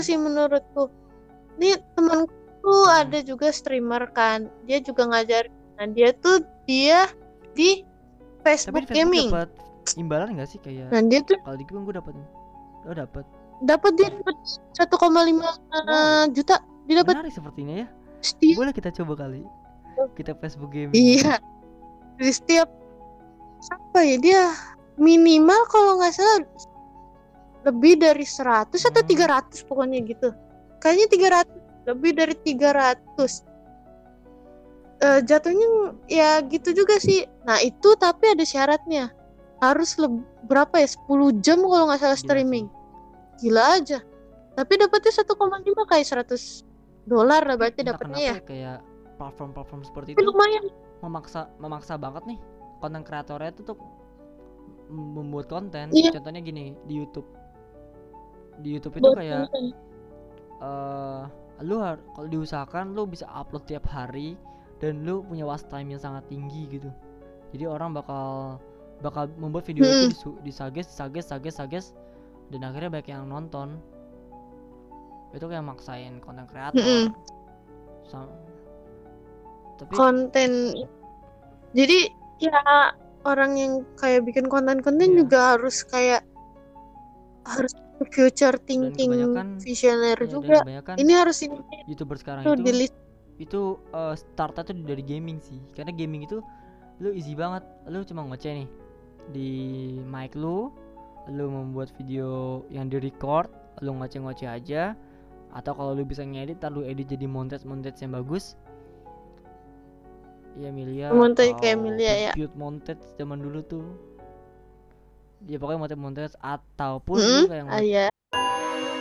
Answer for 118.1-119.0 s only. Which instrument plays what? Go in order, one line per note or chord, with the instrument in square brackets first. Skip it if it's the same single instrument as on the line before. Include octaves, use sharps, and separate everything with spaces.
[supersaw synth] C4 D#4 C#5 [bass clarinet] B4 [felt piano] G5 B5 G#6 [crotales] F7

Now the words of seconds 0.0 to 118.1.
sih menurutku. Nih temanku ada juga streamer kan, dia juga ngajar. Nah dia tuh dia di tapi Facebook, di Facebook Gaming. dapat imbalan nggak sih kayak Nah dia tuh kalau di gua gua dapat oh dapat dapat dia dapat 1,5 eh, juta. Dia dapat menarik sepertinya ya setiap boleh kita coba kali kita Facebook game iya. Di setiap apa ya dia minimal kalau nggak salah lebih dari 100 atau Hmm. 300 pokoknya gitu. Kayaknya 300 lebih dari 300. Eh jatuhnya ya gitu juga sih. Nah, itu tapi ada syaratnya. Harus berapa ya? 10 jam kalau nggak salah Gila streaming. Gila aja. Tapi dapatnya 1,5 kayak 100 dolar lah berarti dapatnya kenapa ya. kayak platform-platform seperti Tapi itu lumayan. memaksa memaksa banget nih konten kreatornya itu tuh membuat konten Iya. contohnya gini di YouTube di YouTube itu kayak eh lu kalau diusahakan lu bisa upload tiap hari dan lu punya watch time yang sangat tinggi gitu jadi orang bakal bakal membuat video itu Hmm. disu- disages disages disages disages dan akhirnya banyak yang nonton itu kayak maksain konten kreator. Sam- tapi konten jadi ya orang yang kayak bikin konten-konten Iya. juga harus kayak harus future thinking visioner ya, dan juga. ini harus ini youtuber sekarang itu di list itu eh, startnya tuh dari gaming sih. Karena gaming itu lu easy banget. Lu cuma ngoceh nih di mic lu lu membuat video yang di record lu ngoceh-ngoceh aja. Atau kalau lu bisa ngedit ntar lu edit jadi montage montage yang bagus. Ya Milia Montage kayak atau Milia ya. build montage zaman dulu tuh ya pokoknya montage montage ataupun lu Mm-mm, kayak ah, nge- iya.